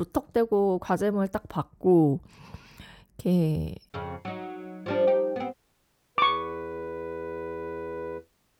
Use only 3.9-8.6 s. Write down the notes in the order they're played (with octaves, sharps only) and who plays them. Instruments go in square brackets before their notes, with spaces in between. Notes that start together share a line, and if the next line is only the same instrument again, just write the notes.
[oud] F2 C#3
F#3 D#4
F3 G3 D4
D#4 G4
B3 C4
[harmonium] E2 B4 [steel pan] C#6 D6